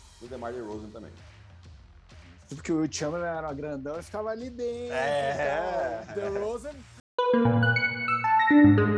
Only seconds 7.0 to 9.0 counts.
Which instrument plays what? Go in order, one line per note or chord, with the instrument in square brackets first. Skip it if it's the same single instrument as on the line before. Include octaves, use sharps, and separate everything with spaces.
[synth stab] B4
A#3
A#2
F#6
C#7
E6
A5
A#6
D4
G#2
G#3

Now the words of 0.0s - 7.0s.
no DeMar DeRozan também. Porque o Will Chamberlain era grandão e ficava ali dentro. É. Então, DeRozan